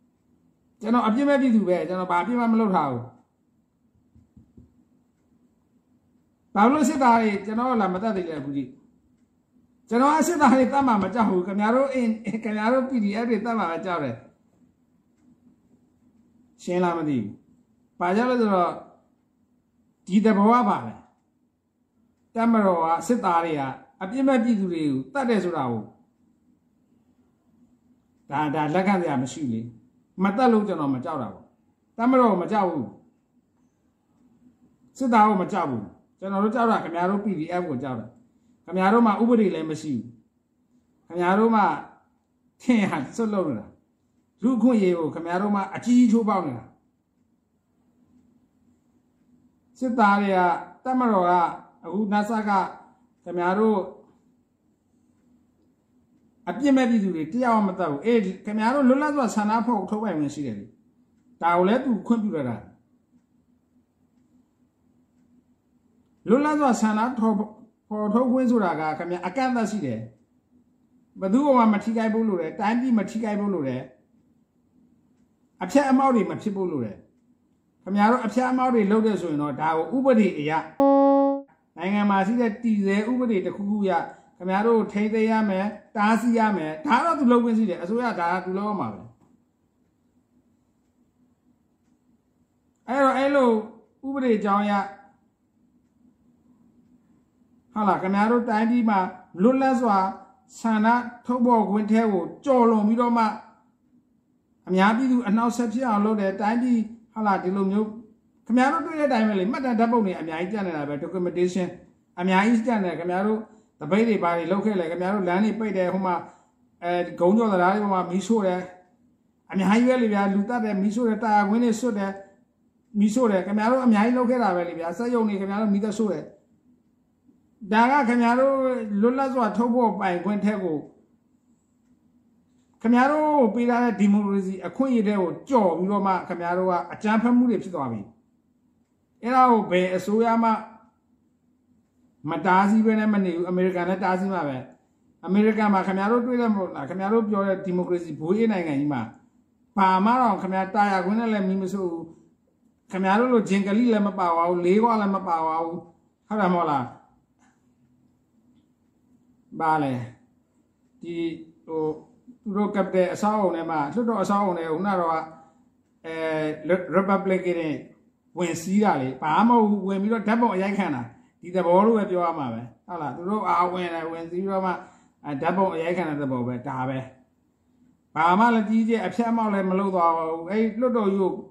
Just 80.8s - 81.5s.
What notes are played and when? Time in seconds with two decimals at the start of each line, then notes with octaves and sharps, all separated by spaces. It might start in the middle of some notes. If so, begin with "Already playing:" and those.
Already playing: C#4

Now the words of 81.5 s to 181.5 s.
နိုင်ငံမှာရှိတဲ့တည်ဆဲဥပဒေတစ်ခုခုရခမရတို့ထိသိမ်းရမယ်တားဆီးရမယ်ဒါတော့သူလုပ်ခွင့်ရှိတယ်အစိုးရဒါကသူလုပ်ရမှာပဲအဲ့တော့အဲ့လိုဥပဒေကြောင်းရဟာလာခမရတို့တိုင်းပြည်မှာလွတ်လပ်စွာဆန္ဒထုတ်ပေါ်ခွင့်ထဲကိုကြော်လွန်ပြီးတော့မှအများပြည်သူအနှောက်အယှက်ဖြစ်အောင်လုပ်တယ်တိုင်းပြည်ဟာလာဒီလိုမျိုး ခင်ဗျားတို့တွေ့တဲ့အတိုင်းပဲလေမှတ်တမ်းဓာတ်ပုံတွေအများကြီးကြံနေတာပဲ documentation အများကြီးကြံတယ်ခင်ဗျားတို့တပိတ်တွေဘာတွေလုပ်ခဲ့လဲခင်ဗျားတို့လမ်းတွေပိတ်တယ်ဟိုမှာအဲဂုံကြော်သလားတွေပေါ်မှာမီးရှို့တယ်အများကြီးပဲလေဗျာလူတက်တယ်မီးရှို့တယ်တာယာခွင်းတွေဆွတ်တယ်မီးရှို့တယ်ခင်ဗျားတို့အများကြီးလုပ်ခဲ့တာပဲလေဗျာစက်ရုံတွေခင်ဗျားတို့မီးသက်ရှို့တယ်ဒါကခင်ဗျားတို့လွတ်လပ်စွာထုတ်ဖို့ပိုင်ခွင့်ထက်ကိုခင်ဗျားတို့ပေးထားတဲ့ဒီမိုကရေစီအခွင့်အရေးတွေကိုကြော်ပြီးတော့မှခင်ဗျားတို့ကအကြမ်းဖက်မှုတွေဖြစ်သွားပြီအဲ့ဒါကိုဘယ်အစိုးရမှမတားဆီးပဲနဲ့မနေဘူးအမေရိကန်လည်းတားဆီးမှာပဲအမေရိကန်မှာခင်ဗျားတို့တွေ့တယ်မဟုတ်လားခင်ဗျားတို့ပြောတဲ့ဒီမိုကရေစီဘိုးအေးနိုင်ငံကြီးမှာဘာမှတော့ခင်ဗျားတာယာခွင်းနဲ့လည်းမီးမဆိုးဘူးခင်ဗျားတို့လိုဂျင်ကလီလည်းမပါပါဘူးလေးခွာလည်းမပါပါဘူးဟုတ်တယ်မဟုတ်လားဘာလဲဒီဟိုသူတို့ကပ်တဲ့အဆောက်အုံထဲမှာလွှတ်တော်အဆောက်အုံထဲခုနတော့အဲ Republican တွေ ဝင်စည်းတာလေဘာမှမဟုတ်ဝင်ပြီးတော့ဓာတ်ပုံအရိုက်ခံတာဒီသဘောလို့ပဲပြောရမှာပဲဟုတ်လားသူတို့အာဝင်တယ်ဝင်စည်းပြီးတော့မှဓာတ်ပုံအရိုက်ခံတဲ့သဘောပဲဒါပဲဘာမှလည်းကြီးကျယ်အဖြတ်အမောက်လည်းမလုပ်သွားပါဘူးအဲ့လွတ်တော်ယူ